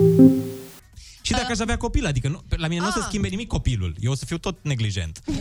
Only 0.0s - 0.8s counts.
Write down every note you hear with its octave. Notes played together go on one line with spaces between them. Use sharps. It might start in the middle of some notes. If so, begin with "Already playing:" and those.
Already playing: A2 E3 G4
C4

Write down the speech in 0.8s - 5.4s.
Și dacă aș avea copil, adică nu, la mine nu o să Ah. schimbe nimic copilul. Eu o să fiu tot neglijent.